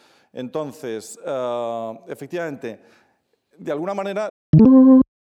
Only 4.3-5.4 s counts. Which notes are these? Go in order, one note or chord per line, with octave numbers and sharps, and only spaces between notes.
D#3
A3
C4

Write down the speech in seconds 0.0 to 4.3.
Entonces, eh, efectivamente, de alguna manera,